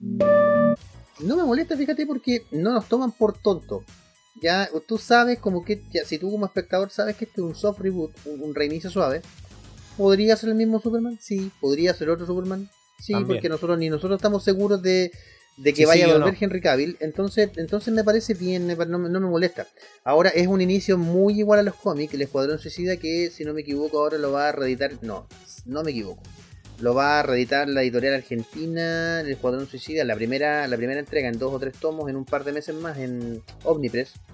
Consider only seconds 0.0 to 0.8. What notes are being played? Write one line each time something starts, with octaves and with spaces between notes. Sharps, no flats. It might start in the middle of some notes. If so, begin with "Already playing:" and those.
Already playing: A#2 G3 A#3
D5
D#3 G3 A#3